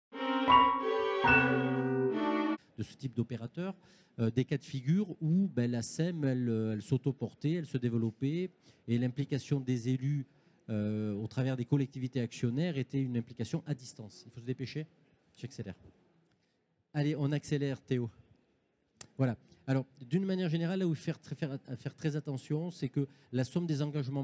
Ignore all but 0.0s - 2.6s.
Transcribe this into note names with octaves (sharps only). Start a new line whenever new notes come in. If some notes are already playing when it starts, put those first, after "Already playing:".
C4 C#4 A#4
B5 C#6 F7
G4 A4 B4 C#5
C3 B3 A#5 E7
G4
A3 D4 D#4 F#4